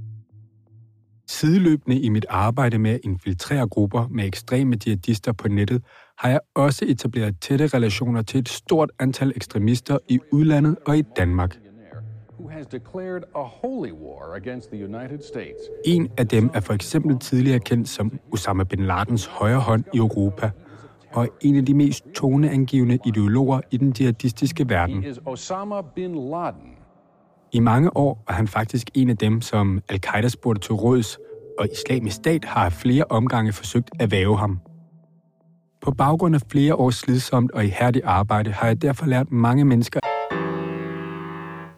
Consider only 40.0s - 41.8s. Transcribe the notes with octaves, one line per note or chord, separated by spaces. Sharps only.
A4 C#5 D5 F5 A5 A#5
F#2 E3 G4 C#6 A6